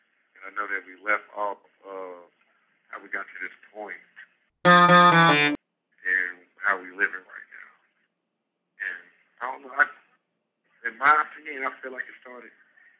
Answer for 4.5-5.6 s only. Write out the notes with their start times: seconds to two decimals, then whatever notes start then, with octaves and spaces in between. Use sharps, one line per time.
4.65 F3
4.89 F3
5.12 E3
5.29 D3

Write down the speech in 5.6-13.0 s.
and how we living right now. And I don't know. I, in my opinion, I feel like it started